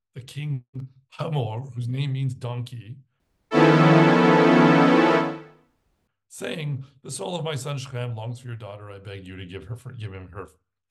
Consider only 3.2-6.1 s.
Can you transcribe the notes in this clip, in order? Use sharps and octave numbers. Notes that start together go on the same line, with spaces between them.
D#3 F3 B3 C#4 E4 A4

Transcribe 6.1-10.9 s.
saying, "The soul of my son Shechem longs for your daughter. I beg you to give her for give him her